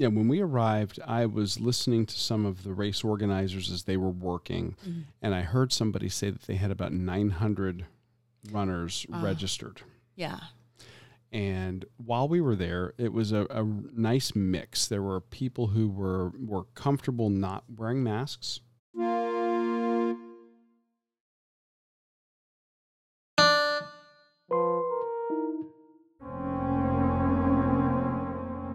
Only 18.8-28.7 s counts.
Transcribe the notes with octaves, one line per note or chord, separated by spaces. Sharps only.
A#3 F4
D4
F3 B4 C6
A#4
D#4 E4
F1 A#3 C4 C#4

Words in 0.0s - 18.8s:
yeah, when we arrived, I was listening to some of the race organizers as they were working, mm-hmm. and I heard somebody say that they had about 900 runners ah. registered. Yeah, And while we were there, it was a, a nice mix. There were people who were were comfortable not wearing masks